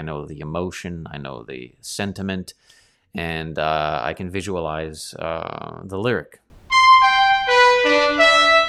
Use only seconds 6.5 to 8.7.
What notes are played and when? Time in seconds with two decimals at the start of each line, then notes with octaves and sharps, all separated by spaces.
6.70 C6
7.01 G5
7.47 B4
7.84 D4
8.18 E5